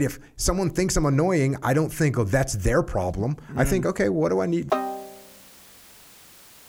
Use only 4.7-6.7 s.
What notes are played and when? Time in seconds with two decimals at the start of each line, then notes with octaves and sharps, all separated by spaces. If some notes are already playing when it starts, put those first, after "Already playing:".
4.72 G3 C4 D#5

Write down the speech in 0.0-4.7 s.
If someone thinks I'm annoying, I don't think, oh, that's their problem. I mm-hmm. think, okay, what do I need?